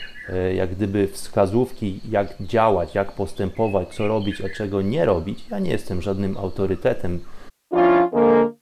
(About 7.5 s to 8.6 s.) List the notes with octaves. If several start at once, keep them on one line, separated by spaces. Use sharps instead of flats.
F3 C#4 D4 E4 F4
D3 F3 G#3 A#3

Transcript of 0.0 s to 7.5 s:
e, jak gdyby wskazówki, jak działać, jak postępować, co robić, a czego nie robić. Ja nie jestem żadnym autorytetem